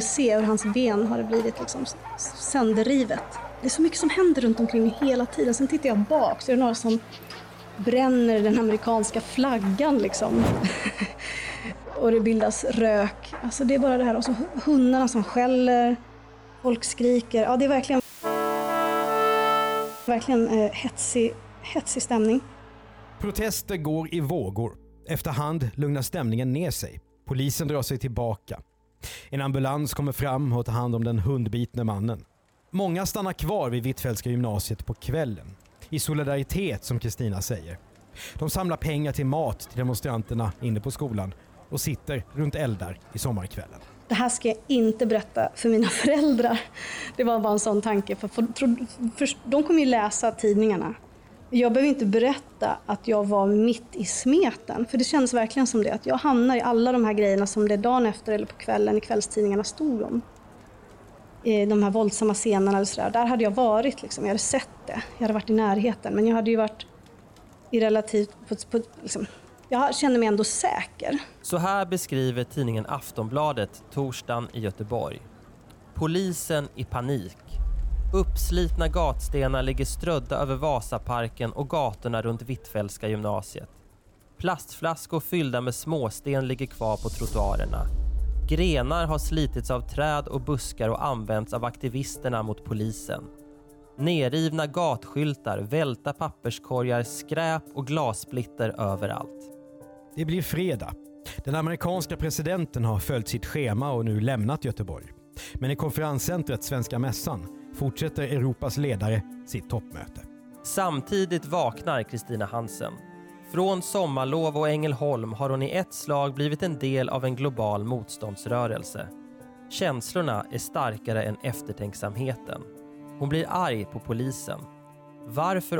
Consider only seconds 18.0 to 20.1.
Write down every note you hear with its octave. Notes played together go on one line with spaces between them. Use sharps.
D3 A3 E4
E4
A4